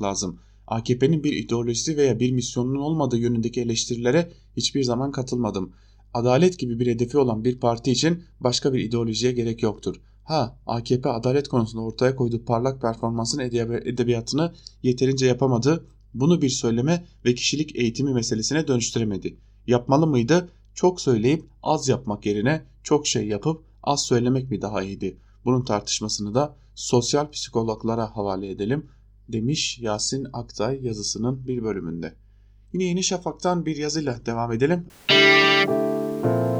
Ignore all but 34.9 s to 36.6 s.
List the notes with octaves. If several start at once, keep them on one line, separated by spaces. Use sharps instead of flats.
D3 G3 A3 E4 G4
D3 A3 E4 G4
A#2 F3 C4 E4 A4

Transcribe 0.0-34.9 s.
lazım.'' AKP'nin bir ideolojisi veya bir misyonunun olmadığı yönündeki eleştirilere hiçbir zaman katılmadım. Adalet gibi bir hedefi olan bir parti için başka bir ideolojiye gerek yoktur. Ha AKP adalet konusunda ortaya koyduğu parlak performansın edebiyatını yeterince yapamadı. Bunu bir söyleme ve kişilik eğitimi meselesine dönüştüremedi. Yapmalı mıydı? Çok söyleyip az yapmak yerine çok şey yapıp az söylemek mi daha iyiydi? Bunun tartışmasını da sosyal psikologlara havale edelim demiş Yasin Aktay yazısının bir bölümünde. Yine Yeni Şafak'tan bir yazıyla devam edelim.